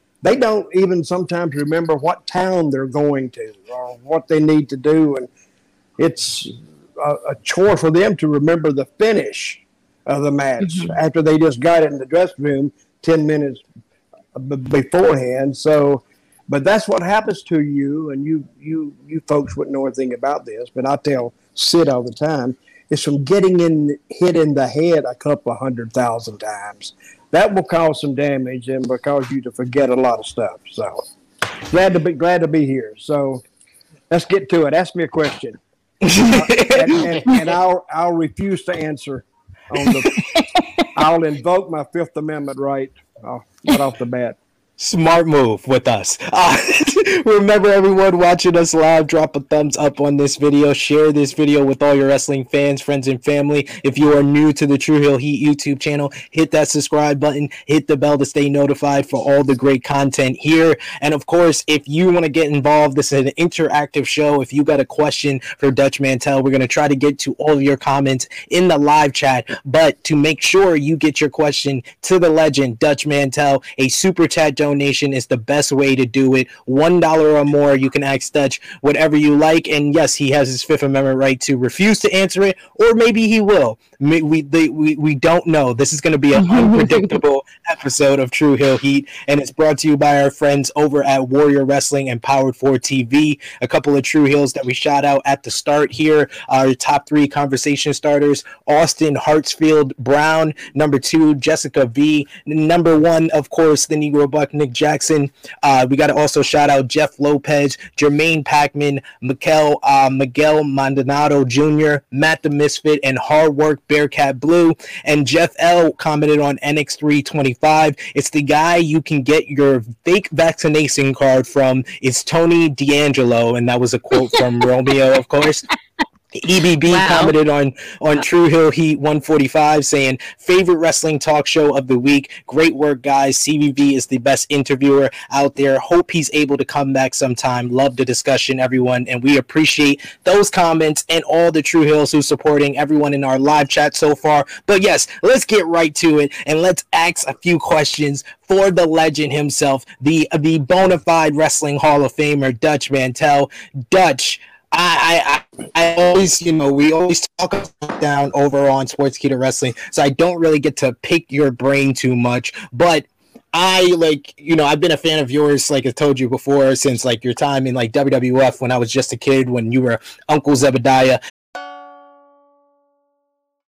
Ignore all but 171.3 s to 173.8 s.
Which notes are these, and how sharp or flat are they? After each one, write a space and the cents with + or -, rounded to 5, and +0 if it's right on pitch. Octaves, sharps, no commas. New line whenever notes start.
C#4 +45 F#5 +0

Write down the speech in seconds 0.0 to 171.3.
they don't even sometimes remember what town they're going to or what they need to do, and it's a, a chore for them to remember the finish of the match mm-hmm. after they just got it in the dressing room 10 minutes b- beforehand. So, but that's what happens to you, and you you you folks wouldn't know anything about this, but I tell Sid all the time, it's from getting in hit in the head a couple of hundred thousand times. That will cause some damage and will cause you to forget a lot of stuff. So, glad to be glad to be here. So, let's get to it. Ask me a question, and, and, and I'll I'll refuse to answer. On the, I'll invoke my Fifth Amendment right uh, right off the bat. Smart move with us. Uh, remember, everyone watching us live, drop a thumbs up on this video. Share this video with all your wrestling fans, friends, and family. If you are new to the True Heel Heat YouTube channel, hit that subscribe button, hit the bell to stay notified for all the great content here. And of course, if you want to get involved, this is an interactive show. If you got a question for Dutch Mantell, we're going to try to get to all of your comments in the live chat. But to make sure you get your question to the legend, Dutch Mantell, a super chat donation is the best way to do it. One dollar or more, you can ask Dutch whatever you like, and yes, he has his Fifth Amendment right to refuse to answer it, or maybe he will. We they, we we don't know. This is going to be an unpredictable episode of True Heel Heat, and it's brought to you by our friends over at Warrior Wrestling and Powered for TV. A couple of True Heels that we shout out at the start here. Our top three conversation starters: Austin Hartsfield Brown, number two Jessica V, number one, of course, the Negro Buck Nick Jackson. Uh, we got to also shout out Jeff Lopez, Jermaine Packman, Miguel uh, Miguel Maldonado Jr., Matt the Misfit, and Hard Work Bearcat Blue. And Jeff L commented on NX325. It's the guy you can get your fake vaccination card from. It's Tony D'Angelo, and that was a quote from Romeo, of course. EBB wow. commented on on uh, True Heel Heat 145 saying favorite wrestling talk show of the week. Great work, guys. CVV is the best interviewer out there. Hope he's able to come back sometime. Love the discussion, everyone, and we appreciate those comments and all the True Heels who's supporting everyone in our live chat so far. But yes, let's get right to it and let's ask a few questions for the legend himself, the the bona fide wrestling Hall of Famer Dutch Mantell. Dutch. I, I, I always, you know, we always talk down over on Sportskeeda Wrestling, so I don't really get to pick your brain too much. But I like, you know, I've been a fan of yours, like I told you before, since like your time in like WWF when I was just a kid, when you were Uncle Zebekiah.